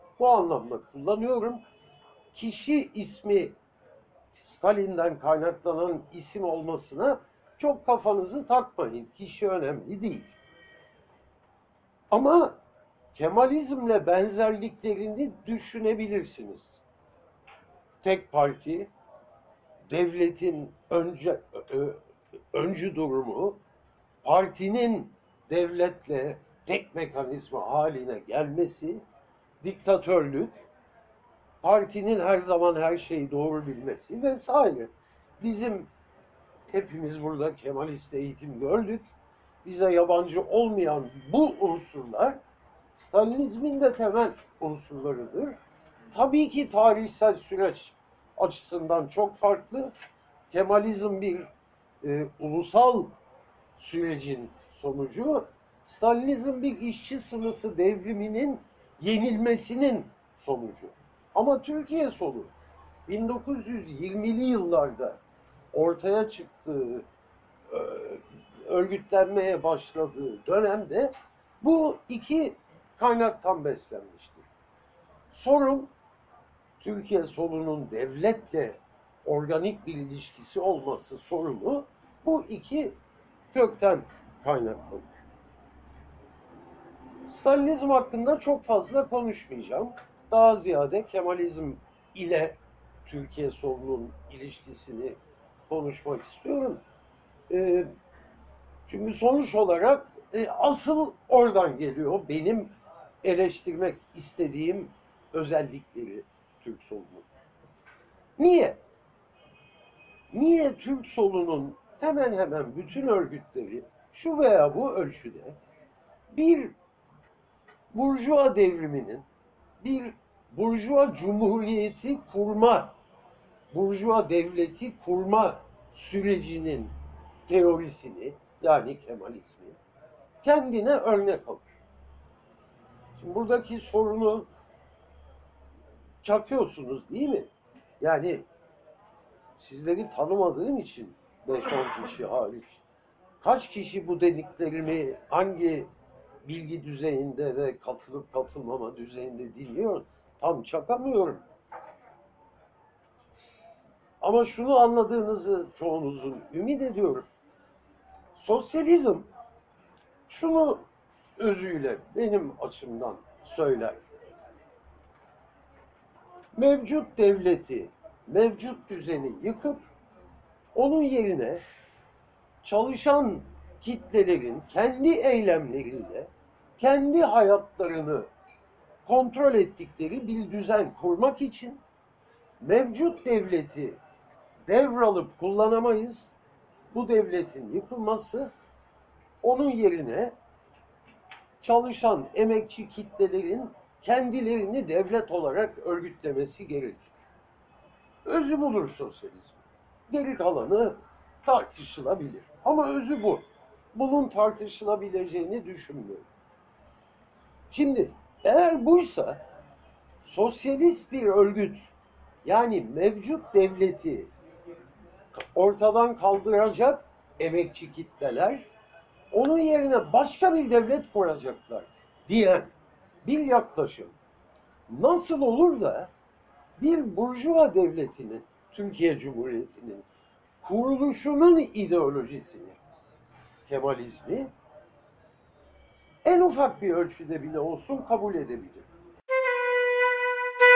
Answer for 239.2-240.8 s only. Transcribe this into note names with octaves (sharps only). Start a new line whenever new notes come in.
C5
C5
B4
B4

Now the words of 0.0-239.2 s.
Bu anlamda kullanıyorum. Kişi ismi Stalin'den kaynaklanan isim olmasına çok kafanızı takmayın. Kişi önemli değil. Ama Kemalizmle benzerliklerini düşünebilirsiniz. Tek parti, devletin önce, öncü durumu, partinin devletle tek mekanizma haline gelmesi, diktatörlük, partinin her zaman her şeyi doğru bilmesi vesaire. Bizim hepimiz burada Kemalist eğitim gördük. Bize yabancı olmayan bu unsurlar Stalinizmin de temel unsurlarıdır. Tabii ki tarihsel süreç açısından çok farklı. Kemalizm bir e, ulusal sürecin sonucu. Stalinizm bir işçi sınıfı devriminin yenilmesinin sonucu. Ama Türkiye solu 1920'li yıllarda ortaya çıktığı, e, örgütlenmeye başladığı dönemde bu iki kaynaktan beslenmiştir. Sorun Türkiye solunun devletle organik bir ilişkisi olması sorunu bu iki kökten kaynaklanır. Stalinizm hakkında çok fazla konuşmayacağım. Daha ziyade Kemalizm ile Türkiye solunun ilişkisini konuşmak istiyorum. E, çünkü sonuç olarak e, asıl oradan geliyor benim eleştirmek istediğim özellikleri Türk solunun. Niye? Niye Türk solunun hemen hemen bütün örgütleri şu veya bu ölçüde bir burjuva devriminin, bir burjuva cumhuriyeti kurma, burjuva devleti kurma sürecinin teorisini yani Kemalizmi kendine örnek alır. Şimdi buradaki sorunu çakıyorsunuz değil mi? Yani sizleri tanımadığım için 5-10 kişi hariç kaç kişi bu dediklerimi hangi bilgi düzeyinde ve katılıp katılmama düzeyinde dinliyor tam çakamıyorum. Ama şunu anladığınızı çoğunuzun ümit ediyorum. Sosyalizm şunu özüyle benim açımdan söyler. Mevcut devleti, mevcut düzeni yıkıp onun yerine çalışan kitlelerin kendi eylemleriyle kendi hayatlarını kontrol ettikleri bir düzen kurmak için mevcut devleti devralıp kullanamayız. Bu devletin yıkılması onun yerine çalışan emekçi kitlelerin kendilerini devlet olarak örgütlemesi gerekir. Özü budur sosyalizm. Geri kalanı tartışılabilir. Ama özü bu. Bunun tartışılabileceğini düşünmüyorum. Şimdi eğer buysa sosyalist bir örgüt yani mevcut devleti ortadan kaldıracak emekçi kitleler onun yerine başka bir devlet kuracaklar diyen bir yaklaşım nasıl olur da bir burjuva devletinin Türkiye Cumhuriyeti'nin kuruluşunun ideolojisini Kemalizmi en ufak bir ölçüde bile olsun kabul edebilir.